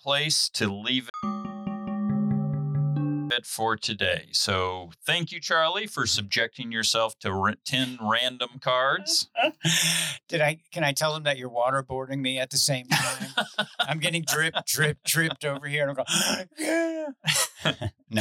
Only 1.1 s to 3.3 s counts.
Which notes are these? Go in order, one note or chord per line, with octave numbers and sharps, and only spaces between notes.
D#6
G#3 D6
G#3
G#3
G#3
D3
D3
D3
D3
D4